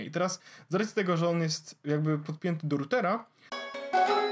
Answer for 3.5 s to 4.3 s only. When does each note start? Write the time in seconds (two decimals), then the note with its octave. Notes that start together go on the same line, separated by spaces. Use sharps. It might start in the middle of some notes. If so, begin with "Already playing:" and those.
3.52 C#5
3.74 C#4
3.93 F#4 G#4 C#5
4.06 C4 G#4 A5 E6